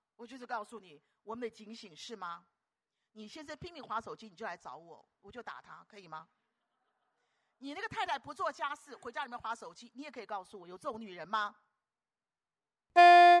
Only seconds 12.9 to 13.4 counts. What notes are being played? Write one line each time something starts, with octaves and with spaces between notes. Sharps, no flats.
F4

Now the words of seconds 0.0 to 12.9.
我就是告诉你，我们得警醒是吗？你现在拼命划手机，你就来找我，我就打他，可以吗？你那个太太不做家事，回家里面划手机，你也可以告诉我，有这种女人吗？